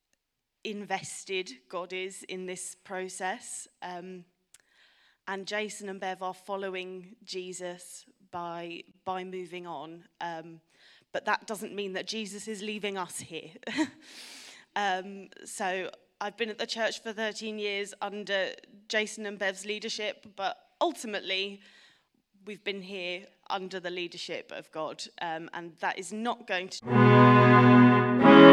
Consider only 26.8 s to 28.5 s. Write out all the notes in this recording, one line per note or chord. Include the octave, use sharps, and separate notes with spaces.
B2 G#3 B3
E3 G#3 C#4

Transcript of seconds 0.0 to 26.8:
invested God is in this process. Um, and Jason and Bev are following Jesus by, by moving on. Um, but that doesn't mean that Jesus is leaving us here. um, so I've been at the church for 13 years under Jason and Bev's leadership, but ultimately, we've been here under the leadership of God, um, and that is not going to